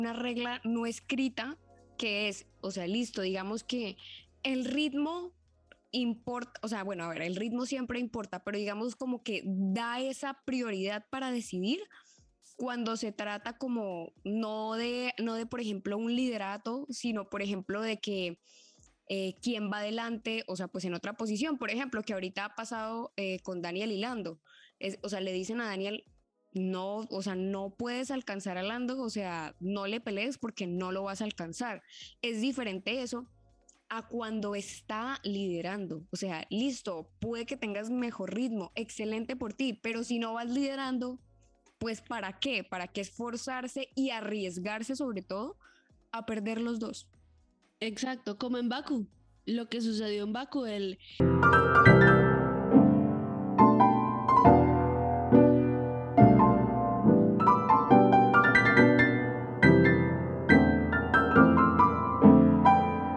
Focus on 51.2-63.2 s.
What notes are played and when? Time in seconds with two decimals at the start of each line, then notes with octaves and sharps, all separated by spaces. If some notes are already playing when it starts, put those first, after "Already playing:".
Already playing: F2 C3 E3
51.43 D6 F6
51.53 E6 G6
51.75 D6 F6
51.85 C2 C3 E3 G3 G6 B6
52.01 A6
52.07 E6 G6
52.71 G2 D3 A3 C4
53.58 B2 A3 D4 A5 C6
53.80 G5 B5
54.28 C6
54.36 B5
54.44 E2 B2 B3 D4 F5 A5
55.32 B2 B3 D4
56.17 C2 B2 A3 D4 F5
56.39 A5 C6
57.04 A2 E3 G3 B3 D4
57.40 E6
57.47 B5 D6
57.69 A5 C6
57.90 B2 G3 B3 D4 G5
58.12 G5
58.34 D6 F6
58.44 F6 A6
58.55 G6 B6
58.65 A6 C7
58.76 B2 B3 D4 G6 B6
58.99 A6 C7
59.62 F2 C3 E3 G3 G6 B6
59.84 A6 C7
60.49 E2 D3 A3 C4 G6 B6
60.92 F6 A6
61.14 E6 G6
61.31 E6
61.36 F2 E3 A3 C4 D6 F6
61.57 C6 E6
61.79 B5 D6
62.22 F2 D3 A3 C4
62.65 G5 B5